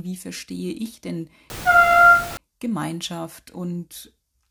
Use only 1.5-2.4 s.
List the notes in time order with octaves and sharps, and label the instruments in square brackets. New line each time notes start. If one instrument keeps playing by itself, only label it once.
[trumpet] F5